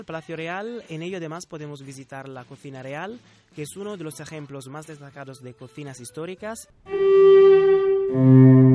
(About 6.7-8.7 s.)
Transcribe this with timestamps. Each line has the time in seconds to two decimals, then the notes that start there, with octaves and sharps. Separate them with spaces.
6.91 G4
8.12 C3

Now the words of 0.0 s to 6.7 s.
al Palacio Real, en ello además podemos visitar la Cocina Real, que es uno de los ejemplos más destacados de cocinas históricas